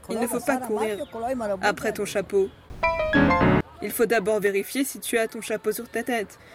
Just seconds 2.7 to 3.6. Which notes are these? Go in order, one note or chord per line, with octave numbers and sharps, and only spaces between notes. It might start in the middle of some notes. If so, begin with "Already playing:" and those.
E5 B5 D7
D#5
E2 G#3 C#4 D4 G#6
C5 F5 A5 C6 C7
B1 F#2 D3 F#3 A3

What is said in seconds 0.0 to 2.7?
il ne faut pas courir après ton chapeau.